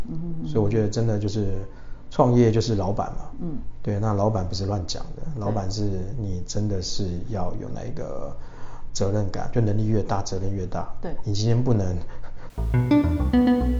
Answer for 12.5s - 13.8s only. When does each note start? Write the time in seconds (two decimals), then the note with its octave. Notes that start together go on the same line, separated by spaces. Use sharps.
12.58 A1
12.74 B2
12.91 D4
13.04 E2
13.20 C2
13.33 B3
13.47 B3
13.61 B1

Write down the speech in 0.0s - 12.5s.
嗯。所以我觉得真的就是创业就是老板嘛。嗯。对，那老板不是乱讲的，老板是你真的是要有那个责任感，就能力越大，责任越大。对。你今天不能。